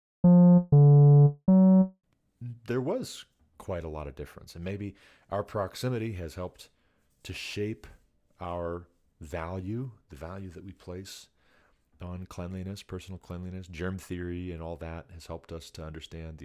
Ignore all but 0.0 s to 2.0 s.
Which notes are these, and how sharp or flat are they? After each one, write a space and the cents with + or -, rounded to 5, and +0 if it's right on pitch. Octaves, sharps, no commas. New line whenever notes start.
F3 +20
D3 -30
F#3 +30